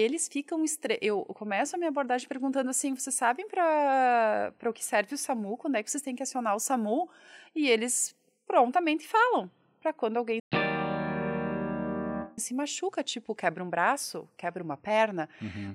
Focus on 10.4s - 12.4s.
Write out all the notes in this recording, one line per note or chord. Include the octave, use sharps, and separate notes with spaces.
D#2 D#3 F#3 G3 G4 D5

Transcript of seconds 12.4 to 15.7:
se machuca, tipo quebra um braço, quebra uma perna, Uhum.